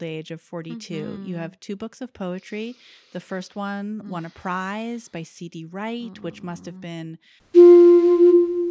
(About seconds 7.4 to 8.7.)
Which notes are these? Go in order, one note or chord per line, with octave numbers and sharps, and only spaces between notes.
F4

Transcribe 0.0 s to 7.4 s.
age of 42. You Mhm. have two books of poetry. The first one won a prize by C.D. Wright, which must have Mm. been,